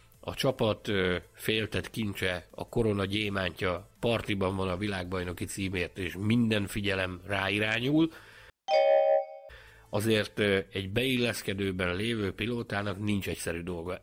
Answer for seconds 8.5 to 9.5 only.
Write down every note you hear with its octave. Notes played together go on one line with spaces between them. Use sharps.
C#5 D#5 G5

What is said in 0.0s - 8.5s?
a csapat féltett kincse, a korona gyémántja partiban van a világbajnoki címért, és minden figyelem ráirányul,